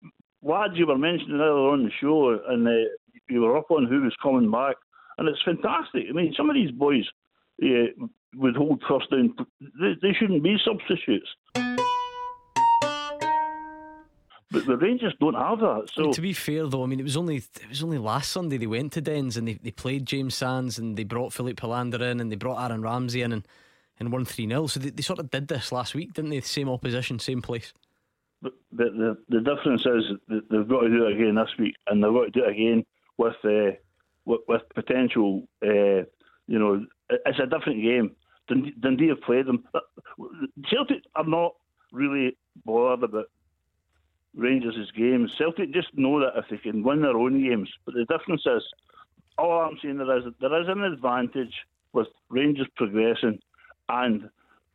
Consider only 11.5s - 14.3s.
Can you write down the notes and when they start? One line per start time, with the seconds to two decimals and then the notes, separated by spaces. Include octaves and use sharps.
11.55 B3
11.78 B4
12.56 A#5
12.82 D4
13.21 D#4